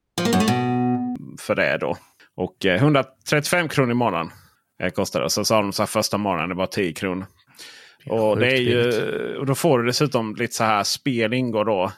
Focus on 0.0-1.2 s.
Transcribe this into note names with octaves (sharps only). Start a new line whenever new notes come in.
F3
A#3
F#2
A3
B2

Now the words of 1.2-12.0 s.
för det då. Och eh, 135 kronor i månaden eh, kostar det. Så sa de så här första månaden det var 10 kronor. Och, det är ju, och då får du dessutom lite så här spel ingår då.